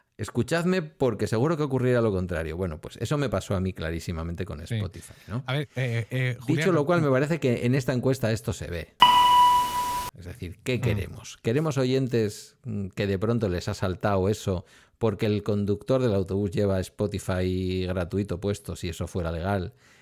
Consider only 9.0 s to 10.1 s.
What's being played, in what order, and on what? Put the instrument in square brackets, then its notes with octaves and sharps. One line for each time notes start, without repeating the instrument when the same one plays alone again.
[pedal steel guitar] B5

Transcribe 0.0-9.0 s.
escuchadme porque seguro que ocurrirá lo contrario. Bueno, pues eso me pasó a mí clarísimamente con Sí. Spotify, ¿no? A ver, eh, eh, Julián, Dicho lo cual, me parece que en esta encuesta esto se ve.